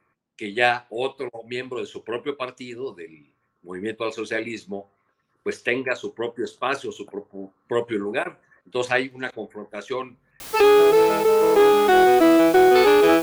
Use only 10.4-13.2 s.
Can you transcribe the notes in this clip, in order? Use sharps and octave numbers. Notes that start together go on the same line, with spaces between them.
A4
D4 G#4
E3
E3 A4
G#3
G#3 A4
E3
D4 G#4
G#3
E3 F#4
B3
B3 E4
E3
E3 F#4
B3
A4
D4 G#4
E3
E4